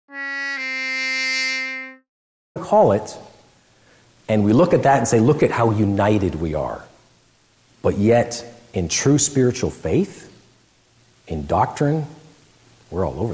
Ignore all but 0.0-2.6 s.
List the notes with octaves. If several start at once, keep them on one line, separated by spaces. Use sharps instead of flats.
C#4
C4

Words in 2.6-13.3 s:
to call it. And we look at that and say, look at how united we are. But yet, in true spiritual faith, in doctrine, we're all over